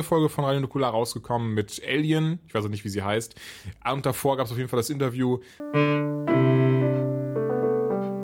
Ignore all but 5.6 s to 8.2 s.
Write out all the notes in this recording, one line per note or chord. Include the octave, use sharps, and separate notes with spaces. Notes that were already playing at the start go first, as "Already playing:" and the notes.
Already playing: D4
D3
C3 E4
D4
A3
B3
A3
G3